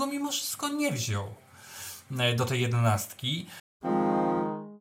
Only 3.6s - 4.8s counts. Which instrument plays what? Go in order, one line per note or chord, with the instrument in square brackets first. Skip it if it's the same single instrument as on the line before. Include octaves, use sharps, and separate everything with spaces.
[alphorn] D#3 [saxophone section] F3 C4 [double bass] G#3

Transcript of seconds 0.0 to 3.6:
go mimo wszystko nie wziął e, do tej jedenastki.